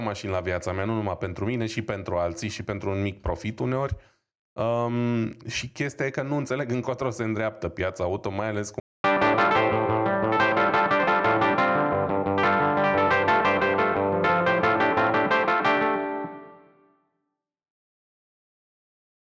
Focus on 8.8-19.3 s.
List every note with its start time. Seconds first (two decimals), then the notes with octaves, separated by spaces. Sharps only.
9.04 G3 D4 G4
9.21 A2 D4 G4
9.38 G3 F4 A4
9.51 A4
9.55 A2 G4 C5
9.72 A2
9.89 A2
10.06 G3
10.23 A2
10.32 A4
10.40 A2 G4 C5
10.57 G3 F4 A4
10.74 G3 F4 A4
10.91 G3 D4 G4
11.00 C5
11.07 G3 F4 A4
11.24 A2 F4 A4
11.41 G3 D4 G4
11.58 G3 C4 F4
11.75 D3
11.92 G2
12.09 G2
12.26 G2
12.38 G4
12.43 G3 F4 A4
12.60 D3
12.77 G3
12.84 G4
12.94 G2 A4
13.10 G2 G4 C5
13.28 A3 F4 A4
13.45 G2 G4 C5
13.61 G2 G4 C5
13.78 A3 F4 A4
13.96 G2
14.12 F3
14.24 F4 A4
14.29 F3
14.46 A2 G4 C5
14.63 A2 F4 A4
14.80 A3 D4 G4
14.97 A2 C4 F4
15.14 A3 D4 G4
15.30 A3 G4 C5
15.48 A3 F4 A4
15.64 A3 D4 G4
15.81 A3